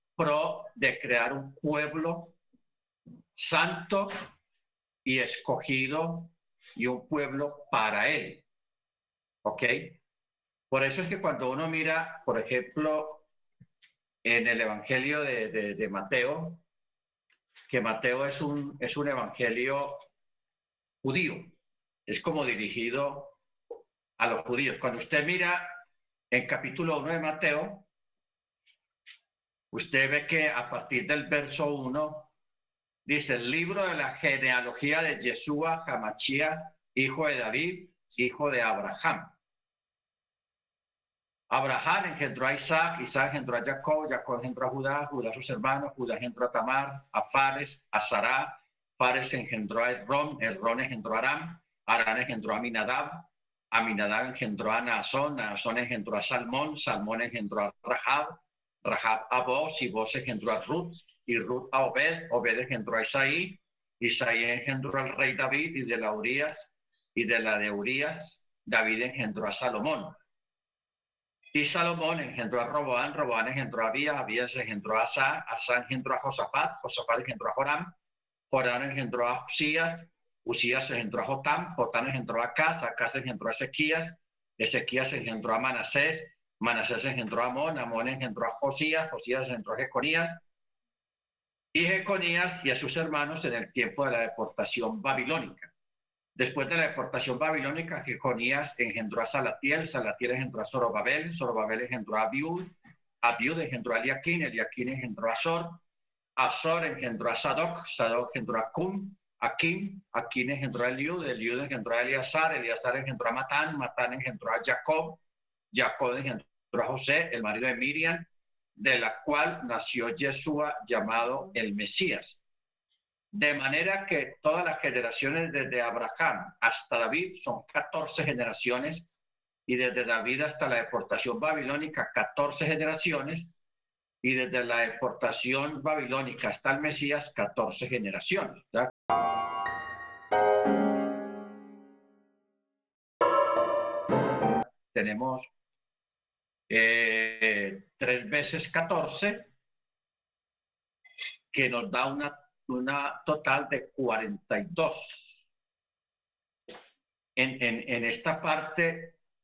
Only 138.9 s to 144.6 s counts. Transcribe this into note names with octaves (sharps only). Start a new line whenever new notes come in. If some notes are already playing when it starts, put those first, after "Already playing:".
F5 G5 B5 C#6 D#6
A#6
G#4 C5 D#5 F#5 A#5
G#3 C#4 G4
C#5 D5 B5 C6 E6
D5
C2 C#3 A3 C#4 A4 C5
D#2 A3 A#3 G5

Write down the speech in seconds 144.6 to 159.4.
Tenemos eh, tres veces 14 que nos da una una total de 42. En, esta parte,